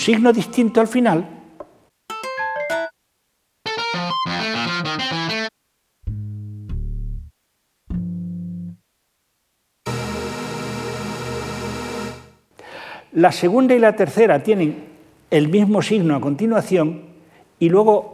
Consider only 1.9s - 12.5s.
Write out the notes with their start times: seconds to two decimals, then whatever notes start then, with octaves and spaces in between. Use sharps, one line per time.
2.10 A4
2.23 C5
2.37 A5 G#6
2.56 D5 C7
2.70 E4 A5 A#5 F#6
3.66 A4
3.78 A#4
3.94 F3
4.10 C6
4.26 F2
4.39 A3
4.54 A#2
4.66 F3
4.85 D#3
4.99 C4
5.11 E3
5.29 A3
6.07 G#2
6.69 D1
7.90 G2 F3
9.86 D#2 B2 G#3 A#4 E6 D7